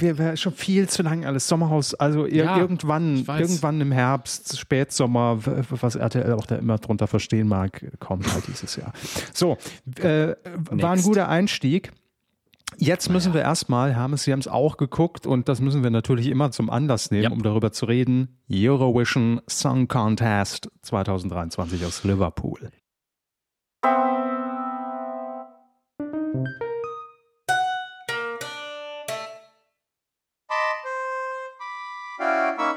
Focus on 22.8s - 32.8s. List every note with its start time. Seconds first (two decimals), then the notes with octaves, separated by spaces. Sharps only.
23.83 B3 C4 E5
26.00 D4
26.13 D#4
26.34 C3
26.46 G6
26.61 A#4
26.84 D#6
27.49 F#5
28.09 A#3
28.41 D4
29.08 A3
30.50 D#5 A5 B5 C6 D6
30.85 C5
31.60 B5 D6
32.20 C#4 E4 F#4 D5 F5 G5
32.58 A#3 C#4 D#4 B5 C#6 E6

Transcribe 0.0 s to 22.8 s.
wäre schon viel zu lang alles. Sommerhaus, also ja, irgendwann, irgendwann im Herbst, Spätsommer, was RTL auch da immer drunter verstehen mag, kommt halt dieses Jahr. So, äh, war ein guter Einstieg. Jetzt müssen wir erstmal, Hermes, Sie haben es auch geguckt und das müssen wir natürlich immer zum Anlass nehmen, ja. um darüber zu reden. Eurovision Song Contest 2023 aus Liverpool.